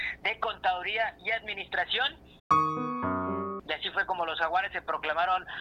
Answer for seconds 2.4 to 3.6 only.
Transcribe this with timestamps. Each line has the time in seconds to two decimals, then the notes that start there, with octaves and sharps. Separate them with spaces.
2.51 D#3 C#6 D#6
2.77 B3
3.02 F#2
3.27 G3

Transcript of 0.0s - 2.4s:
de Contaduría y Administración.